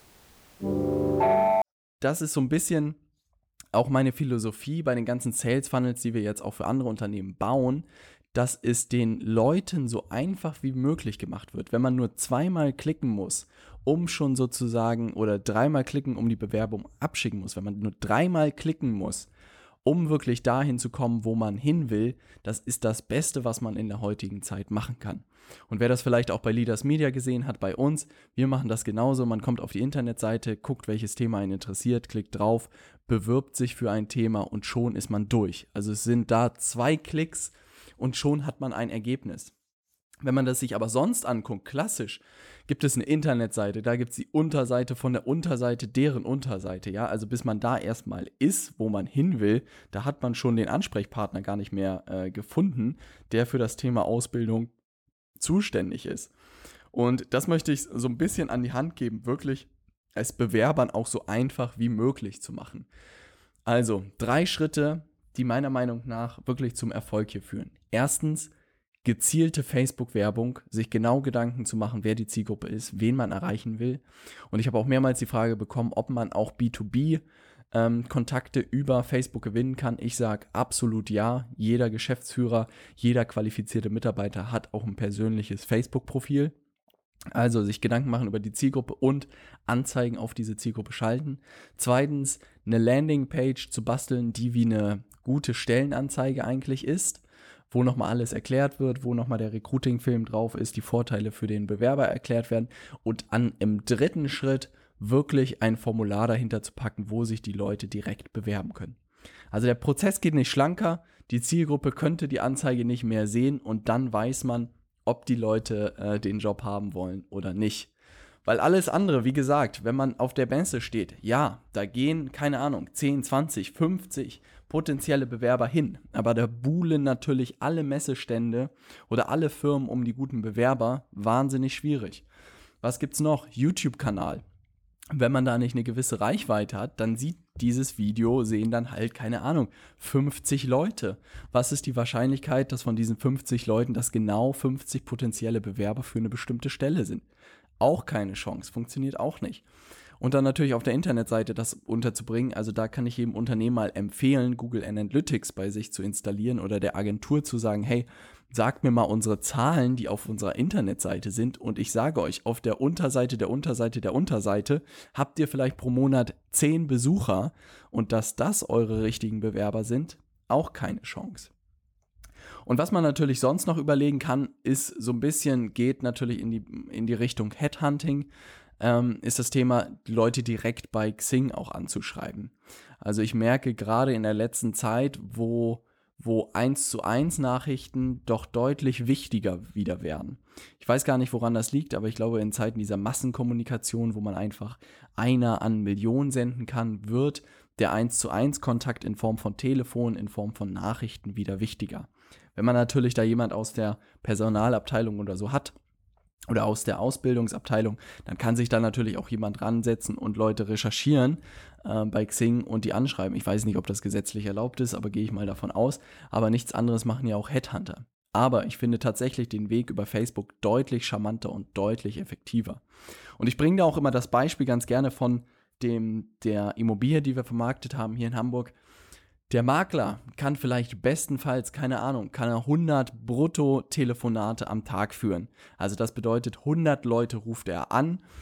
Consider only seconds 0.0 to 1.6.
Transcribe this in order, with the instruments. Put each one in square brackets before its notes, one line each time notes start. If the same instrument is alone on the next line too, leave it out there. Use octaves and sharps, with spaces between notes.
[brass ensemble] D2 G2 G3
[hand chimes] E5 G5 A5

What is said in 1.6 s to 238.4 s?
das ist so ein bisschen auch meine Philosophie bei den ganzen Sales Funnels, die wir jetzt auch für andere Unternehmen bauen, dass es den Leuten so einfach wie möglich gemacht wird. Wenn man nur zweimal klicken muss, um schon sozusagen, oder dreimal klicken, um die Bewerbung abschicken muss, wenn man nur dreimal klicken muss, um wirklich dahin zu kommen, wo man hin will, das ist das Beste, was man in der heutigen Zeit machen kann. Und wer das vielleicht auch bei Leaders Media gesehen hat, bei uns, wir machen das genauso. Man kommt auf die Internetseite, guckt, welches Thema einen interessiert, klickt drauf, bewirbt sich für ein Thema und schon ist man durch. Also es sind da zwei Klicks und schon hat man ein Ergebnis. Wenn man das sich aber sonst anguckt, klassisch, gibt es eine Internetseite, da gibt es die Unterseite von der Unterseite, deren Unterseite, ja, also bis man da erstmal ist, wo man hin will, da hat man schon den Ansprechpartner gar nicht mehr äh, gefunden, der für das Thema Ausbildung zuständig ist. Und das möchte ich so ein bisschen an die Hand geben, wirklich es Bewerbern auch so einfach wie möglich zu machen. Also drei Schritte, die meiner Meinung nach wirklich zum Erfolg hier führen. Erstens, gezielte Facebook-Werbung, sich genau Gedanken zu machen, wer die Zielgruppe ist, wen man erreichen will. Und ich habe auch mehrmals die Frage bekommen, ob man auch B2B ähm, Kontakte über Facebook gewinnen kann. Ich sage absolut ja. Jeder Geschäftsführer, jeder qualifizierte Mitarbeiter hat auch ein persönliches Facebook-Profil. Also sich Gedanken machen über die Zielgruppe und Anzeigen auf diese Zielgruppe schalten. Zweitens, eine Landingpage zu basteln, die wie eine gute Stellenanzeige eigentlich ist, wo nochmal alles erklärt wird, wo nochmal der Recruiting-Film drauf ist, die Vorteile für den Bewerber erklärt werden und an im dritten Schritt wirklich ein Formular dahinter zu packen, wo sich die Leute direkt bewerben können. Also der Prozess geht nicht schlanker, die Zielgruppe könnte die Anzeige nicht mehr sehen und dann weiß man, ob die Leute äh, den Job haben wollen oder nicht. Weil alles andere, wie gesagt, wenn man auf der Benze steht, ja, da gehen, keine Ahnung, 10, 20, 50 potenzielle Bewerber hin. Aber da buhlen natürlich alle Messestände oder alle Firmen um die guten Bewerber wahnsinnig schwierig. Was gibt's noch? YouTube-Kanal. Wenn man da nicht eine gewisse Reichweite hat, dann sieht dieses Video, sehen dann halt, keine Ahnung, 50 Leute. Was ist die Wahrscheinlichkeit, dass von diesen 50 Leuten, dass genau 50 potenzielle Bewerber für eine bestimmte Stelle sind? Auch keine Chance, funktioniert auch nicht. Und dann natürlich auf der Internetseite das unterzubringen. Also da kann ich jedem Unternehmen mal empfehlen, Google Analytics bei sich zu installieren oder der Agentur zu sagen, hey, sagt mir mal unsere Zahlen, die auf unserer Internetseite sind. Und ich sage euch, auf der Unterseite der Unterseite der Unterseite habt ihr vielleicht pro Monat zehn Besucher und dass das eure richtigen Bewerber sind, auch keine Chance. Und was man natürlich sonst noch überlegen kann, ist so ein bisschen, geht natürlich in die, in die Richtung Headhunting, ähm, ist das Thema, Leute direkt bei Xing auch anzuschreiben. Also ich merke gerade in der letzten Zeit, wo wo eins zu eins Nachrichten doch deutlich wichtiger wieder werden. Ich weiß gar nicht, woran das liegt, aber ich glaube, in Zeiten dieser Massenkommunikation, wo man einfach einer an Millionen senden kann, wird der eins zu eins Kontakt in Form von Telefon, in Form von Nachrichten wieder wichtiger. Wenn man natürlich da jemand aus der Personalabteilung oder so hat, oder aus der Ausbildungsabteilung, dann kann sich da natürlich auch jemand ransetzen und Leute recherchieren äh, bei Xing und die anschreiben. Ich weiß nicht, ob das gesetzlich erlaubt ist, aber gehe ich mal davon aus. Aber nichts anderes machen ja auch Headhunter. Aber ich finde tatsächlich den Weg über Facebook deutlich charmanter und deutlich effektiver. Und ich bringe da auch immer das Beispiel ganz gerne von dem, der Immobilie, die wir vermarktet haben hier in Hamburg. Der Makler kann vielleicht bestenfalls, keine Ahnung, kann er 100 Brutto-Telefonate am Tag führen. Also das bedeutet, 100 Leute ruft er an